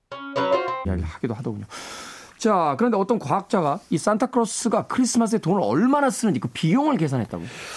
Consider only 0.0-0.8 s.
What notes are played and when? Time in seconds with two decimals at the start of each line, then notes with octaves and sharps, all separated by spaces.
0.12 C#4
0.36 F#3 C#4 B4 C#5
0.52 F4 F#4 C5
0.68 C4